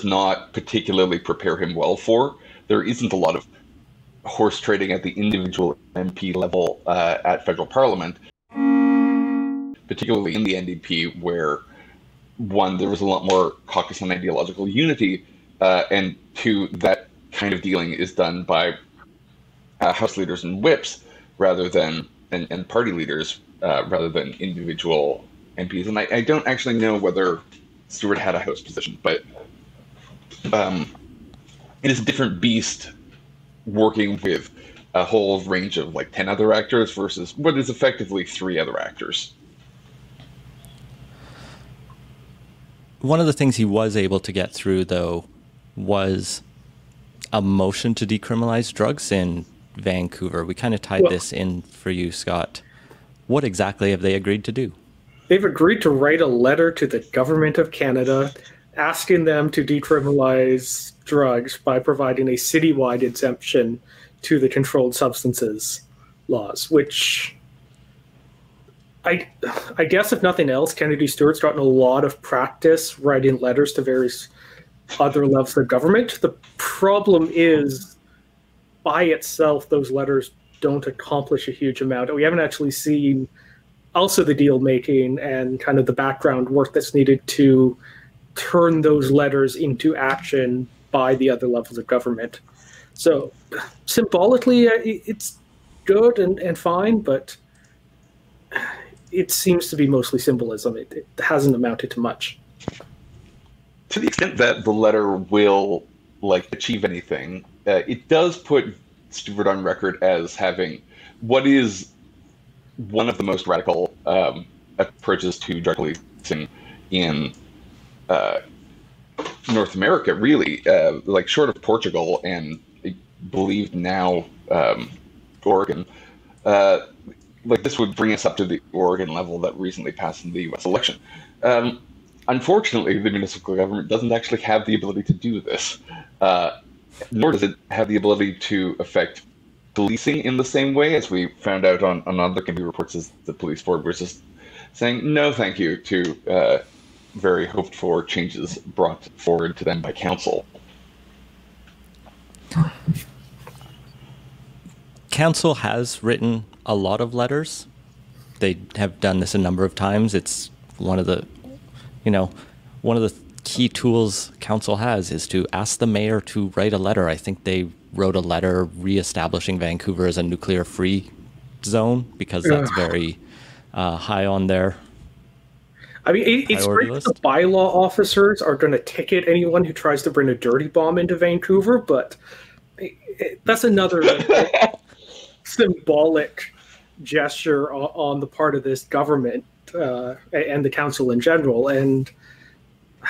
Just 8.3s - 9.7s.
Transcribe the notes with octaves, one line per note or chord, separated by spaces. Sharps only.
A#3 C#4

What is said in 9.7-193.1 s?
particularly in the ndp where one there was a lot more caucus and ideological unity uh, and two that kind of dealing is done by uh, house leaders and whips rather than and, and party leaders uh, rather than individual MPs. And I, I don't actually know whether Stewart had a house position, but um, it is a different beast working with a whole range of like 10 other actors versus what is effectively three other actors. One of the things he was able to get through, though, was a motion to decriminalize drugs in Vancouver. We kind of tied Well- this in for you, Scott. What exactly have they agreed to do? They've agreed to write a letter to the government of Canada asking them to decriminalize drugs by providing a citywide exemption to the controlled substances laws, which I I guess if nothing else, Kennedy Stewart's gotten a lot of practice writing letters to various other levels of government. The problem is by itself those letters don't accomplish a huge amount. We haven't actually seen also the deal making and kind of the background work that's needed to turn those letters into action by the other levels of government. So symbolically, uh, it's good and, and fine, but it seems to be mostly symbolism. It, it hasn't amounted to much. To the extent that the letter will like achieve anything, uh, it does put Stewart on record as having what is one of the most radical um, approaches to drug policing in uh, North America, really, uh, like short of Portugal and I believe now um, Oregon. Uh, like this would bring us up to the Oregon level that recently passed in the U.S. election. Um, unfortunately, the municipal government doesn't actually have the ability to do this, uh, nor does it have the ability to affect policing in the same way as we found out on, on other committee reports as the police board was just saying no thank you to uh, very hoped for changes brought forward to them by council. Council has written a lot of letters. They have done this a number of times. It's one of the, you know, one of the key tools council has is to ask the mayor to write a letter. I think they wrote a letter reestablishing Vancouver as a nuclear free zone because that's very uh, high on their I mean, it, it's great that the bylaw officers are going to ticket anyone who tries to bring a dirty bomb into Vancouver, but it- that's another symbolic gesture on, on the part of this government uh, and the council in general. And